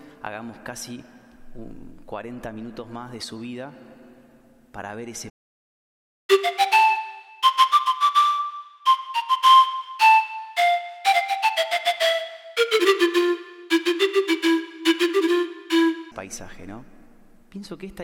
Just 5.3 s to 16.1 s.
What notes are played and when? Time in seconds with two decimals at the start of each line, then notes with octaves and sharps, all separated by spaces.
6.30 G4
6.44 F5
6.58 G5
6.72 A5
7.43 C6
7.58 C6
7.72 D6
7.86 C6
8.01 D6
8.15 D6
8.86 C6
9.15 A#5
9.29 C6
9.43 C6
10.00 A5
10.57 F5
11.05 G5
11.14 F5
11.28 G5
11.43 A5
11.57 E5
11.71 F5
11.85 F5
12.00 E5
12.57 A#4
12.71 A4
12.80 F4
12.86 G4
13.00 F4
13.14 F4
13.71 E4
13.86 F4
13.99 G4
14.14 G4
14.28 E4
14.43 E4
14.85 E4
15.00 F4
15.14 G4
15.22 E4
15.28 F4
15.71 E4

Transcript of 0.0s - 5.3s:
hagamos casi 40 minutos más de su vida para ver ese